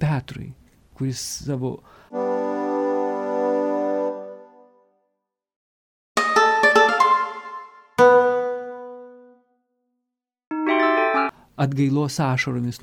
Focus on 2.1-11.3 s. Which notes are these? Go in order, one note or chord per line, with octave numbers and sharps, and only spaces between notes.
G3 B3 D4
D#5
A4
D5
A4
F5
C6
B3
D#4
F#4 G4 E5 G5 C6
E6 A6
A4 G5
C#4 G#5 D6 E6 F6